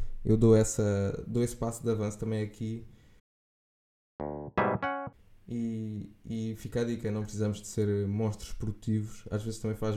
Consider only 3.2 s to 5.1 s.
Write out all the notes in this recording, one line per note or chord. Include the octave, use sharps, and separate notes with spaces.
D2
G#2 B2 G3 A#3 E5 G#5
C#4 F#5